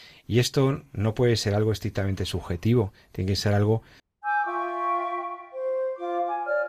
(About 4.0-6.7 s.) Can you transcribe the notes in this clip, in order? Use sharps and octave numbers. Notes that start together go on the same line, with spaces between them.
G#5 D6 E6 G6
F4 E5 G5 C#6
C5
F4 D6
G#5
C#5 D5 F6